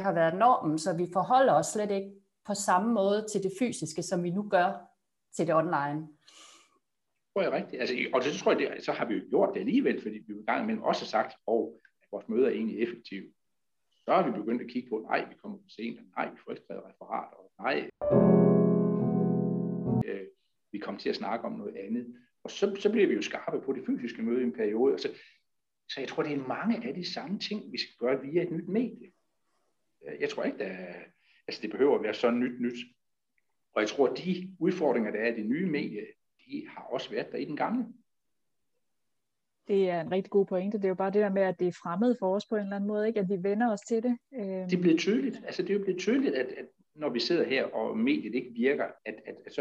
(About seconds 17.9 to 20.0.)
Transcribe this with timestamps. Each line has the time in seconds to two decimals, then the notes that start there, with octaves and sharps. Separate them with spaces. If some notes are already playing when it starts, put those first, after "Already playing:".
18.01 D5
18.10 C3 F3 G#3 B3 C#5
18.98 C3 F3 G#3 B3
19.86 B2 F#3 A3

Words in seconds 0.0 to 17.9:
har været normen, så vi forholder os slet ikke på samme måde til det fysiske, som vi nu gør til det online. Det er rigtigt. Altså, og det tror jeg, det, så har vi jo gjort det alligevel, fordi vi jo i gang imellem også sagt, og at vores møder er egentlig effektive. Så har vi begyndt at kigge på, nej, vi kommer for sent, nej, vi får ikke skrevet referat, og nej,